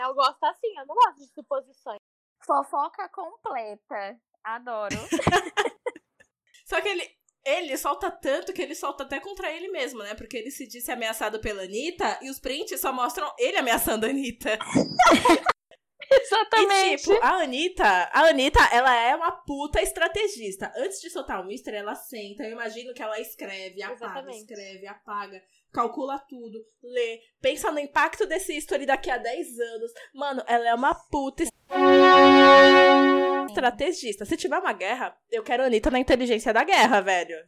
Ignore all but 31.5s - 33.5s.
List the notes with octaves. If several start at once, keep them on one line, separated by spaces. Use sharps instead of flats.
C#4 F#4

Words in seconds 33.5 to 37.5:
estrategista. Se tiver uma guerra, eu quero a Anitta na inteligência da guerra, velho.